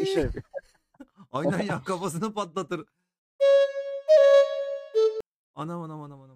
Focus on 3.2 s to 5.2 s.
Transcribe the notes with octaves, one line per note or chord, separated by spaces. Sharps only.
C#5
D#5
C#5
A4